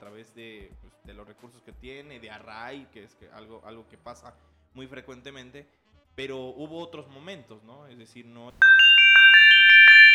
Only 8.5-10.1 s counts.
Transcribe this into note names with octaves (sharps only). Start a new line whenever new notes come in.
G6
F7
D7
G6
A6
G7
D7
A6